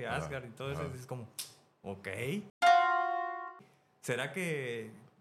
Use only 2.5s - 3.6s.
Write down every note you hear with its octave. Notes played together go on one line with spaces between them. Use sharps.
F4 F#4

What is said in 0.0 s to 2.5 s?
Y Asgard y todo eso, es como, ok.